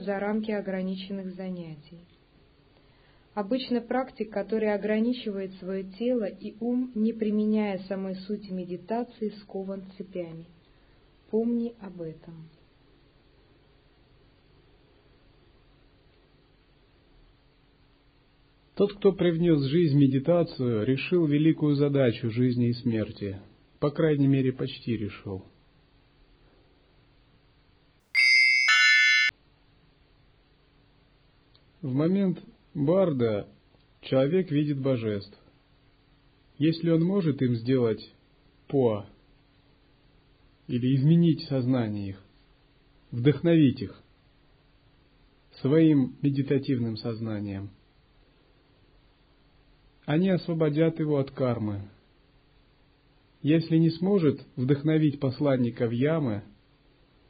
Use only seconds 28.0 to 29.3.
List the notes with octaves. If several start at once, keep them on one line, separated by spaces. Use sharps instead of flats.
C7 C#7 E7
E6 F#6 A6 C#7 E7 F7